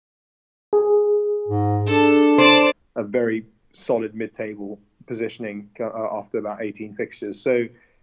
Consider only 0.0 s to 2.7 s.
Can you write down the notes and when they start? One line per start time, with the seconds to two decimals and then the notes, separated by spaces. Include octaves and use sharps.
0.73 G#4
1.48 G#2
1.86 D4 A4
2.38 C5 D5 A5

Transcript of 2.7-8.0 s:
a very solid mid-table positioning uh, after about 18 fixtures. So